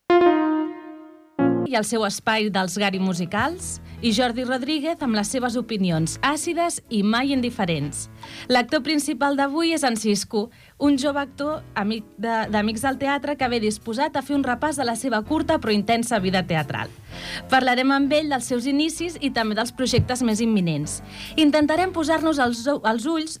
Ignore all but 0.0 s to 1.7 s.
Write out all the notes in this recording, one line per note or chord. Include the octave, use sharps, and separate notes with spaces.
F4
F4
D#4
A#2 F3 C#4